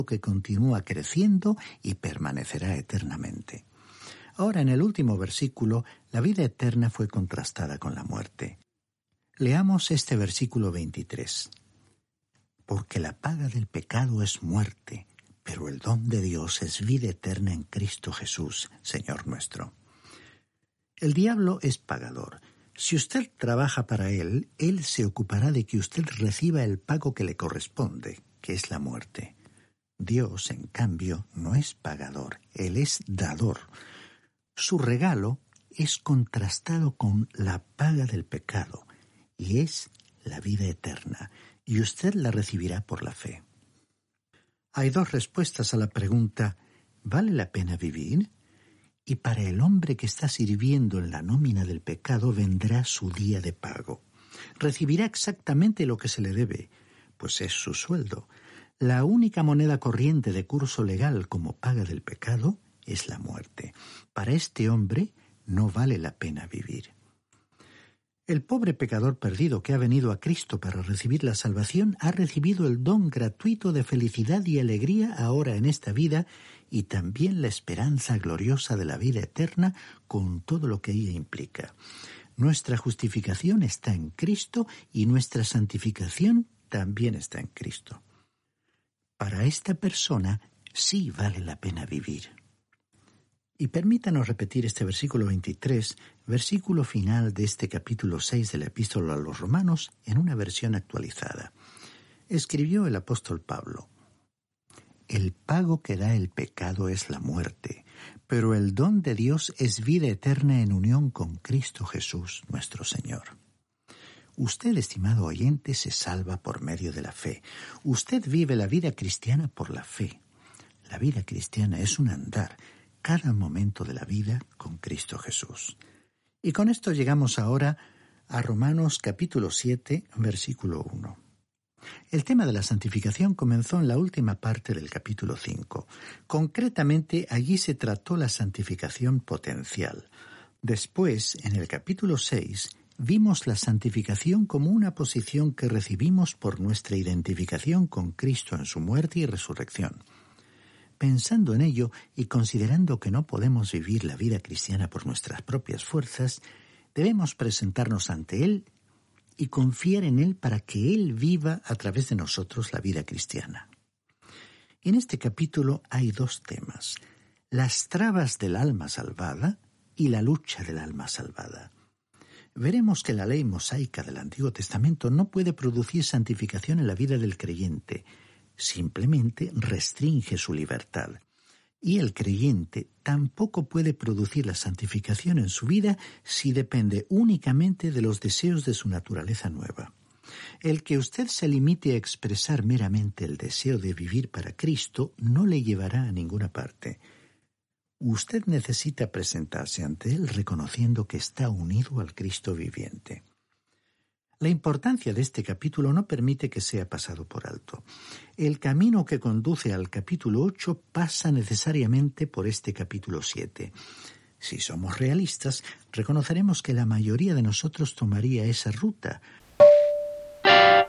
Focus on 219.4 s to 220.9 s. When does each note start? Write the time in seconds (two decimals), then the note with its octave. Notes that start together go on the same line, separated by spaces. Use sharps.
219.60 D5
220.45 G4 D5 F5